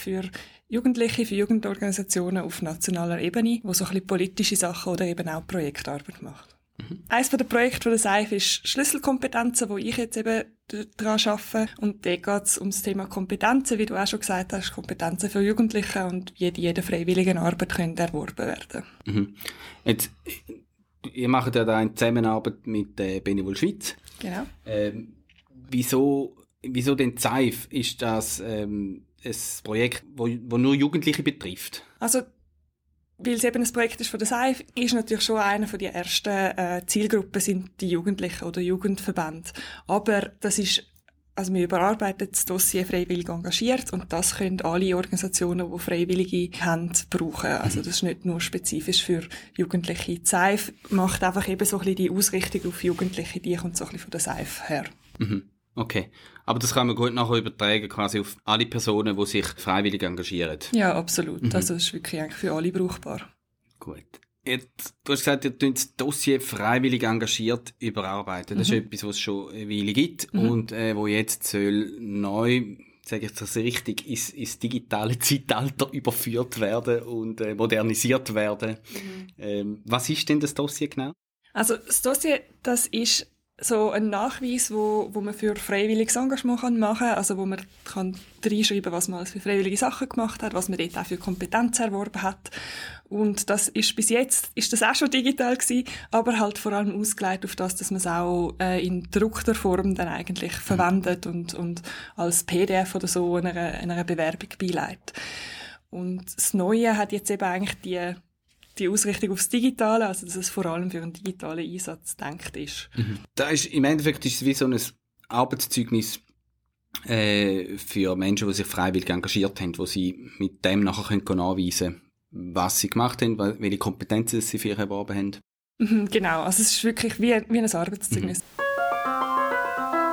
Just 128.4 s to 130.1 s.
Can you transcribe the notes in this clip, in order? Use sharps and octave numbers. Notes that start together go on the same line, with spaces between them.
C#5
F5
D6
C4
C6
C#5
B4
C5
C4
E4